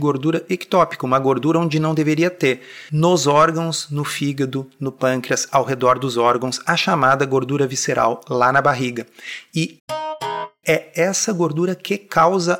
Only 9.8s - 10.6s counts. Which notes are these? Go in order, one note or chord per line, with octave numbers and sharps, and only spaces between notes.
D#4
E3 G#3 B3 D#4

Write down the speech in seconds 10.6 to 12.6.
é essa gordura que causa